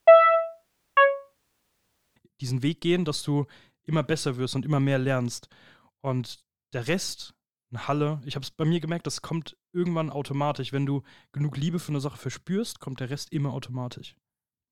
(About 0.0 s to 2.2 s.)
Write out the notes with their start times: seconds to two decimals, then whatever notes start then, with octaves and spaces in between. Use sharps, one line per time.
0.07 E5
0.97 C#5